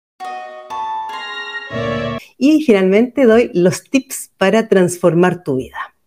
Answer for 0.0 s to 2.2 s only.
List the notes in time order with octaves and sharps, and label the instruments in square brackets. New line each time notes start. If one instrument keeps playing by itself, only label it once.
[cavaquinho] F#4 D#5
[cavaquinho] A5 [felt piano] B5 C#6
[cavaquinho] G#4 C6 [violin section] F6 A#6
[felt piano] D2 A#2 A#3 [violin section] C#5 D5 E5